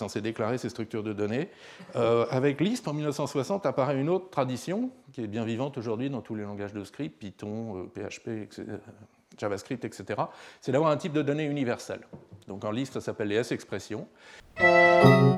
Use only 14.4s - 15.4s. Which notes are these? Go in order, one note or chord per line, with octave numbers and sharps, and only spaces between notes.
F3 E5
C3 F#3 G#4 D#6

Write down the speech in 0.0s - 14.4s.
censé déclarer ses structures de données. Euh, avec Lisp, en 1960, apparaît une autre tradition qui est bien vivante aujourd'hui dans tous les langages de script, Python, PHP, euh, JavaScript, etc. C'est d'avoir un type de données universel. Donc en Lisp, ça s'appelle les S-expressions,